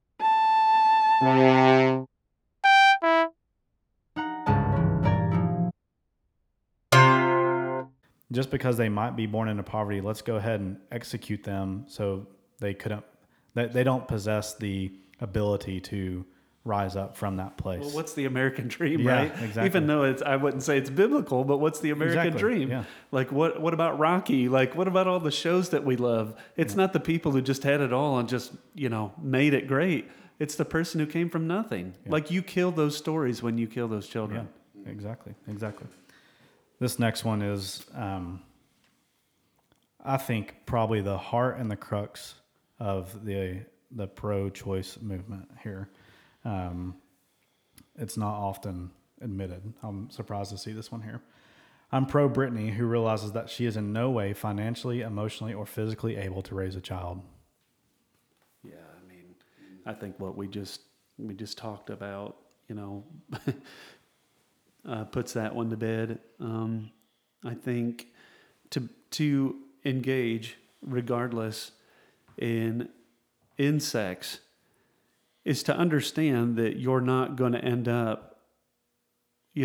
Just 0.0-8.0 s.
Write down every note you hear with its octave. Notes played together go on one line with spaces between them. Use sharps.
A5
C3
G5
E4
D#4 F#5 A#5
G1 C#2 G#2 G#3 D#5 A5
E3 C#4
G2 A#2 A#4 D5 A#5 G#6
F3 D#4 E4
C3 F4 E5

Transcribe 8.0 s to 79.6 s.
just because they might be born into poverty, let's go ahead and execute them so they couldn't they, they don't possess the ability to rise up from that place. Well, what's the American dream, Yeah, right? exactly. Even though it's, I wouldn't say it's biblical, but what's the American Exactly, dream? yeah. Like, what, what about Rocky? Like, what about all the shows that we love? It's not the people who just had it all and just, you know, made it great. It's the person who came from nothing. Like, you kill those stories when you kill those yeah, children. exactly, exactly. This next one is, um, I think, probably the heart and the crux of the the pro-choice movement here. Um, it's not often admitted. I'm surprised to see this one here. I'm pro Brittany, who realizes that she is in no way financially, emotionally, or physically able to raise a child. Yeah, I mean, I think what we just we just talked about, you know, uh, puts that one to bed. Um, I think to to engage, regardless, in in sex, is to understand that you're not going to end up, you